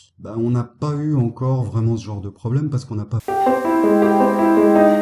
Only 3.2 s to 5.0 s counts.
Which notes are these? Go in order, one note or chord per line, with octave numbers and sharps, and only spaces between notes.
G4
C4
E4
G#3
G4
C4
E4
G#3
D#4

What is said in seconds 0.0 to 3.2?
Ben, on n'a pas eu encore vraiment ce genre de problème parce qu'on n'a pas